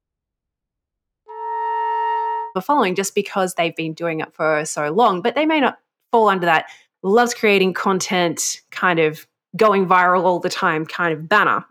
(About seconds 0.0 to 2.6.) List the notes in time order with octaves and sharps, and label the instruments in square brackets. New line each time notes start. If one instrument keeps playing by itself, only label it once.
[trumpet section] A4 A#5